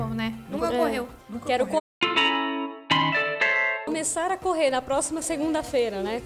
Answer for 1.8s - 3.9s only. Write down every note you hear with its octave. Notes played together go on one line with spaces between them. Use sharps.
F4 A4
C#4 E4 A4 G#5 A#5 B5
D#3 C#4 B5 C6
A4 D5 E5
A4 C5 C#5 E5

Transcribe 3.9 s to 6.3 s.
começar a correr na próxima segunda-feira, né?